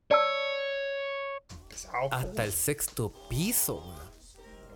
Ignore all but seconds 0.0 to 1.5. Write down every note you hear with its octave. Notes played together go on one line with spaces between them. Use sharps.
C#5 D5 A5 E6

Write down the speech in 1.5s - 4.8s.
pesados. pues, Hasta el sexto piso, weón.